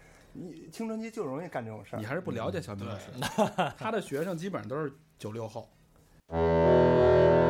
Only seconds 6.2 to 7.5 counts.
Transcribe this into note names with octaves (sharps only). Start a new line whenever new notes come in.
E2
B2
E2
B2